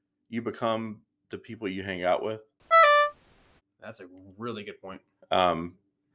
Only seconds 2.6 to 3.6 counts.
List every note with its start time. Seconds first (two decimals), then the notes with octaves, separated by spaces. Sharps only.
2.71 E5
2.83 D5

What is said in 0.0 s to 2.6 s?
you become the people you hang out with.